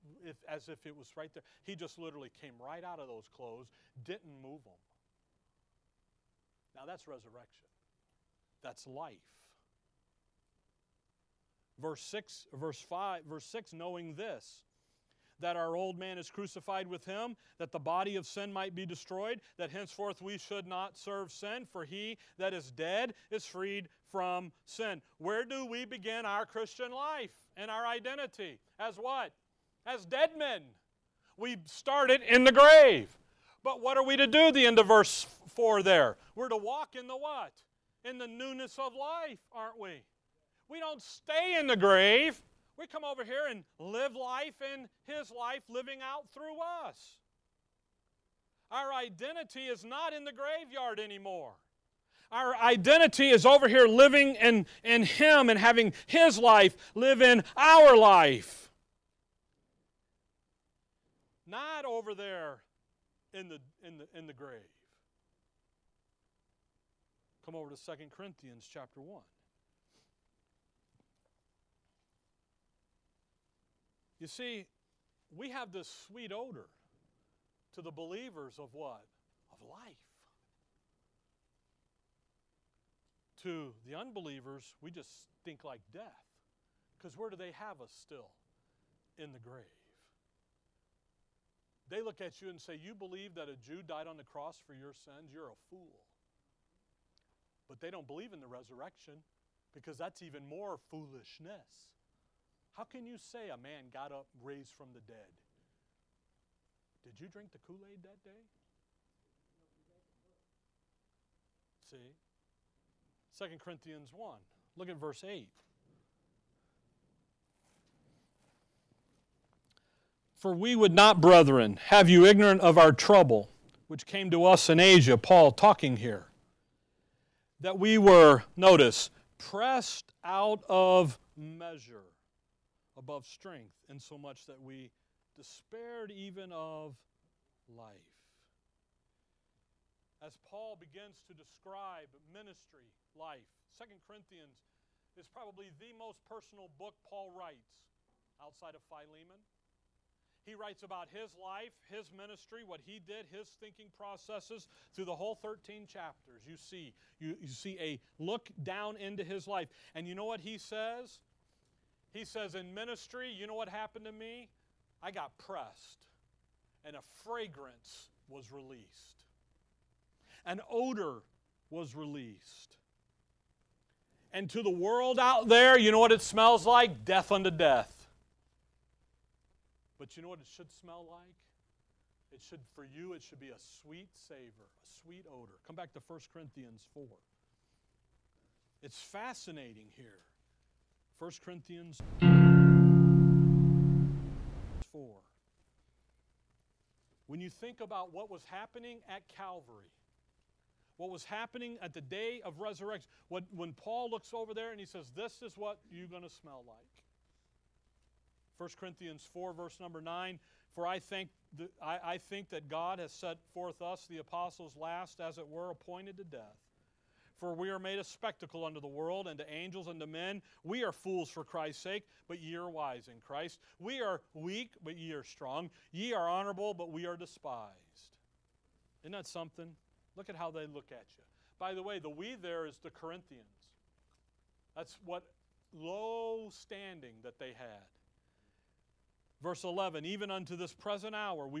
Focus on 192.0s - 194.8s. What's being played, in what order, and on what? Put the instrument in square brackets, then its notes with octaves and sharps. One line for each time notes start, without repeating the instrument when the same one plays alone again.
[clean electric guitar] C#3 F3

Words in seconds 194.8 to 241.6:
4. When you think about what was happening at Calvary, what was happening at the day of resurrection, what, when Paul looks over there and he says, This is what you're going to smell like. 1 Corinthians 4, verse number 9 For I think, the, I, I think that God has set forth us, the apostles, last, as it were, appointed to death. For we are made a spectacle unto the world, and to angels and to men. We are fools for Christ's sake, but ye are wise in Christ. We are weak, but ye are strong. Ye are honorable, but we are despised. Isn't that something? Look at how they look at you. By the way, the we there is the Corinthians. That's what low standing that they had. Verse 11, even unto this present hour we